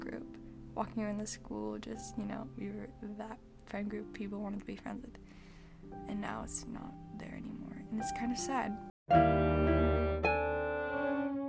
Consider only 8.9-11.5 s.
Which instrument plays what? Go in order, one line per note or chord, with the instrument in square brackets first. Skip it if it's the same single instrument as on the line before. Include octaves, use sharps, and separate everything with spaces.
[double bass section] D#2 [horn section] E3 G3 [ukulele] E4 F5
[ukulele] E4
[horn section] C4 D4 [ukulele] A4 G#5
[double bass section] C#4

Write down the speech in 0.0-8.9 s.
group walking around the school just you know we were that friend group people wanted to be friends with and now it's not there anymore. And it's kind of sad